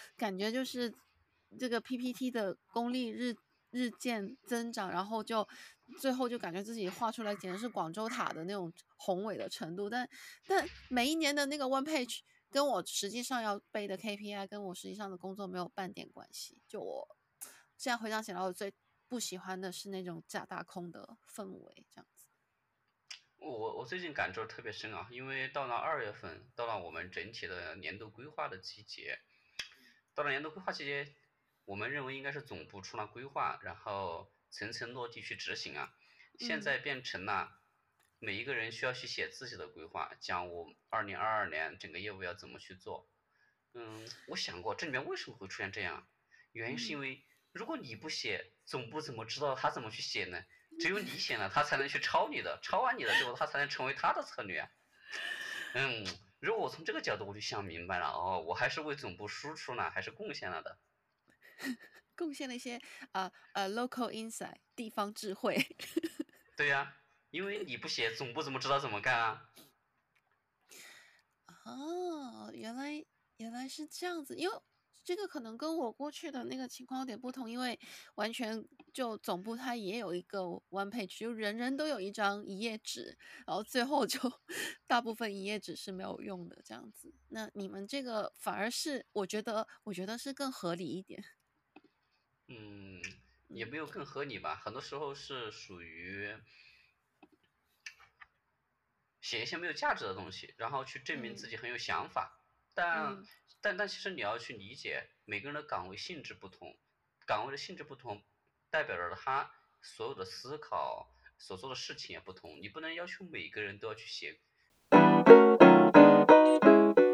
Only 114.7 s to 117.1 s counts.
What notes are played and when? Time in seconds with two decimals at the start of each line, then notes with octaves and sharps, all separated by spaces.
114.92 E3 G3 B3 D4
115.26 A3 C#4 F#4 A#4
115.60 D#3 F#3 A3 C#4 F4
115.94 D#3 G#3 B3 D4
116.29 D#4 F#4 B4 D#5
116.62 G#3 C#4 E4 G#4
116.97 D4 F#4 B4